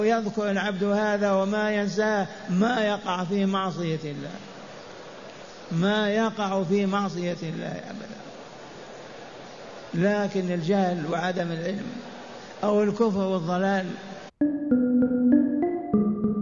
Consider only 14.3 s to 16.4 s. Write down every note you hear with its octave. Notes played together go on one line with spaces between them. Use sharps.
D4
B3
B3
D4
F4
G#3
G#3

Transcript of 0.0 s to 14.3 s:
يذكر العبد هذا وما ينساه ما يقع في معصية الله. ما يقع في معصية الله أبدا. لكن الجهل وعدم العلم أو الكفر والضلال